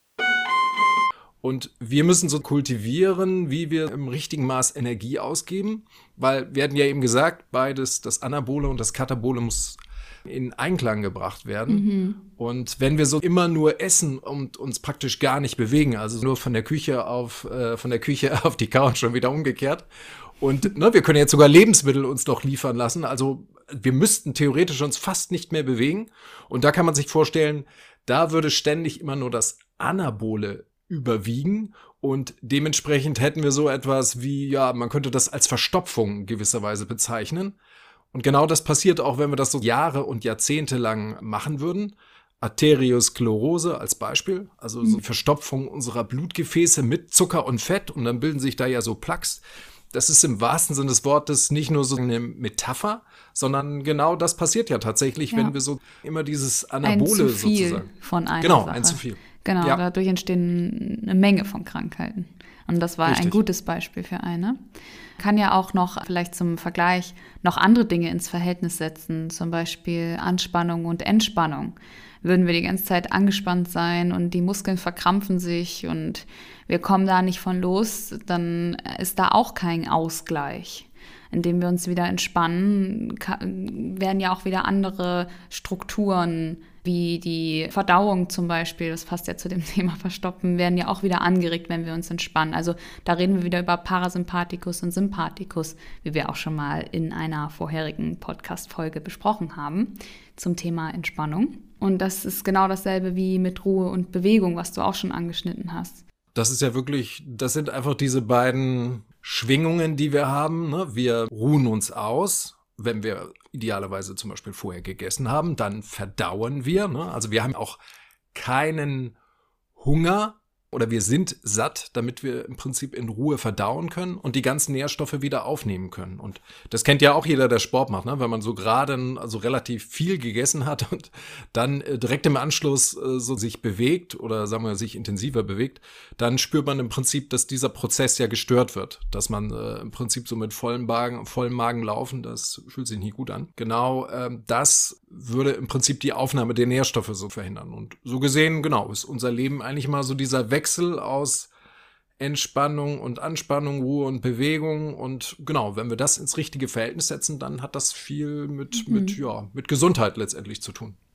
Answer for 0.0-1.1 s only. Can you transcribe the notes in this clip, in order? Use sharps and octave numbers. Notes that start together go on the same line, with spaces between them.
F#5
C6
C6